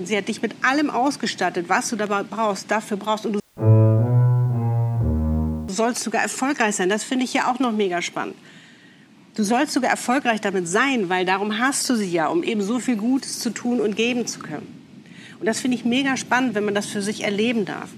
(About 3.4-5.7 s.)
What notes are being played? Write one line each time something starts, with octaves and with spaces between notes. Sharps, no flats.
A2
B2
A#2
D#2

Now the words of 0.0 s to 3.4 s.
und sie hat dich mit allem ausgestattet, was du dabei brauchst, dafür brauchst und du